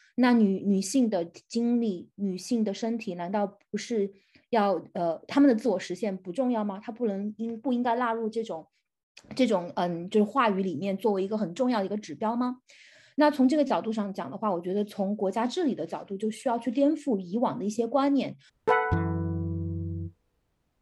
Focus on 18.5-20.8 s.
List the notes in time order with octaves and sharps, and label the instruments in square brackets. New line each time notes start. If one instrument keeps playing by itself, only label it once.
[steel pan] A4 B4 F#5
[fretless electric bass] F#2 E3